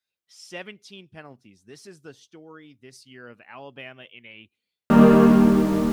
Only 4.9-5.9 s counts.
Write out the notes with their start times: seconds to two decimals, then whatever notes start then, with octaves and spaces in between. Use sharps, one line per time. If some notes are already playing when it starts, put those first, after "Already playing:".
Already playing: D#3 G3 A#3 D4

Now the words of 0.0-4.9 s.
17 penalties. This is the story this year of Alabama in a